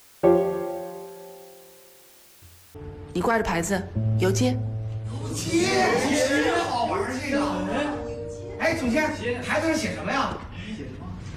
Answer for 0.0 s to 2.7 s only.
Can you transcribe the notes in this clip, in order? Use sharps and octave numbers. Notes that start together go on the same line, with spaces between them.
F3 F4 G4 C#5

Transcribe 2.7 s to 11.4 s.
你挂着牌子游街。游街，游街。好玩这个。哎，总监，牌子上写什么呀？写什么？